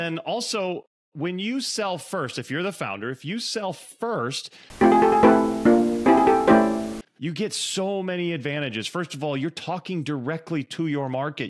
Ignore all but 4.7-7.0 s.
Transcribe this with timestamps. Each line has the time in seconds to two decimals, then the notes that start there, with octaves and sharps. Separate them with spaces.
4.81 A3 C4 F4 G4
4.92 G#4
5.02 G4 A4
5.12 G#4
5.23 A3 C4 E4 G4 A4 B4
5.65 A#3 D4 F4
6.06 C4 E4 G4 G#4
6.17 G#4
6.27 G4 A4
6.48 A3 C#4 E4 G4 C5 D5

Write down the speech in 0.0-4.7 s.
then also, when you sell first, if you're the founder, if you sell first,